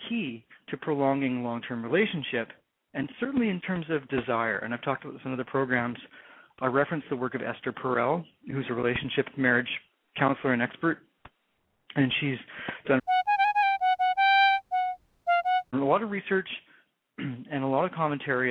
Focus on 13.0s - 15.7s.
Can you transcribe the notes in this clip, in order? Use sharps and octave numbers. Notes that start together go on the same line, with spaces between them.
F#5
G#5
G5
G#5
G#5
G5
F#5
F#5
G5
F#5
F5
F#5